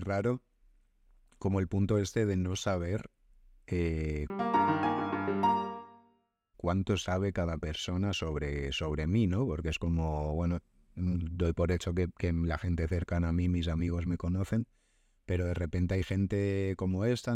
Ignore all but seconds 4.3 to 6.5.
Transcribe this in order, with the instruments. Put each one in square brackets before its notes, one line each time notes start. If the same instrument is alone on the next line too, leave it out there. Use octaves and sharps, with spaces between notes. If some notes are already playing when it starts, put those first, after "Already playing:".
Already playing: [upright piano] G3
A#3
G2 A#5
D#3
A#3 G#5
G2
G2
G3
A#3 A#5